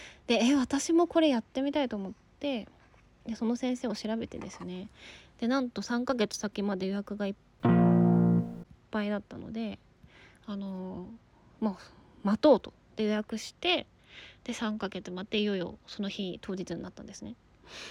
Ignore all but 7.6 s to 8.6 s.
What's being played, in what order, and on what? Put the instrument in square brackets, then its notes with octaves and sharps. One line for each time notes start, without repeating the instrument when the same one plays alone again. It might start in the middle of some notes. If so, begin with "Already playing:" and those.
[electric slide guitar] A#2 F3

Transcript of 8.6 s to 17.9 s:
ぱいだったのであのもう待とうとで予約して で3ヶ月待っていよいよその日当日になったんですね。